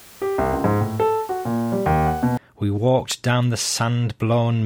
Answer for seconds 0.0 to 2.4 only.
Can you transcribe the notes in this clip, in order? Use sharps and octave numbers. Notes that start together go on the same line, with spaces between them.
G4
C2
C#2
G#2
A2
A4
F#4
A#2
G3
D#2
F#5
B2